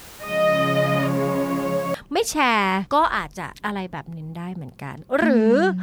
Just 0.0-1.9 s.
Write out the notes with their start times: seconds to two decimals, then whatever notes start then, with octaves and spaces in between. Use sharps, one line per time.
0.24 C#3 F3 G#3 D#5
1.14 C#5